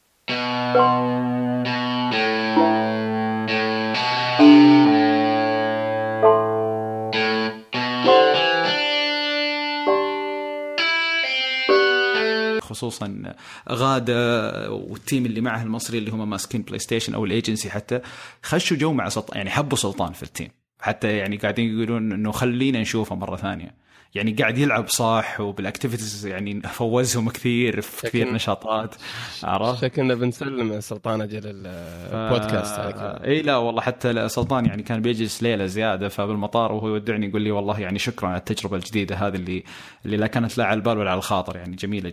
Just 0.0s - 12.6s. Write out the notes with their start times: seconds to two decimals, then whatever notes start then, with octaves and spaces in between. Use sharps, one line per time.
0.29 B2
0.75 B4 F#5 C6
1.66 B2
2.12 A2
2.57 E4 B4 E5
3.48 A2
3.94 B2
4.39 C3 D4 A4 E5 G5 C6
4.85 A2
6.23 A4 E5 A5 C6
7.13 A2
7.74 B2
8.04 D3 E4 G4 C5 F#5 C6
8.35 E3
8.65 D4
9.87 G4 D5 G5 C6
10.78 E4
11.23 C4
11.69 B3 G4 B4 D5
12.15 A3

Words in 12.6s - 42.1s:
خصوصا غادة وال team اللي معه المصري اللي هم ماسكين PlayStation أو الايجنسي حتى خشوا جو مع سلطان يعني حبوا سلطان في ال team. حتى يعني قاعدين يقولون إنه خلينا نشوفه مرة ثانية. يعني قاعد يلعب صح وبال activities يعني فوزهم كثير في كثير نشاطات عرفت؟ شكلنا بنسلم سلطان أجل البودكاست على كذا. إي لا والله حتى سلطان يعني كان بيجلس ليلة زيادة فبالمطار وهو يودعني يقول لي والله يعني شكرا على التجربة الجديدة هذه اللي اللي لا كانت لا على البال ولا على الخاطر يعني جميلة